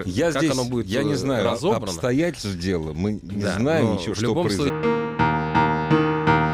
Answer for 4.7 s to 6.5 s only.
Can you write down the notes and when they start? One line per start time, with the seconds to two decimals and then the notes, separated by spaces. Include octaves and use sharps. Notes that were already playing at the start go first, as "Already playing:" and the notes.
Already playing: D#2 D#3
4.83 A#3
5.19 D#2
5.55 D#2
5.91 D#3
6.27 D#2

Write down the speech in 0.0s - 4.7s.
Я как здесь, оно будет я не э, знаю, разобрано. обстоятельств дела. Мы не Да, знаем ничего, в что любом произошло.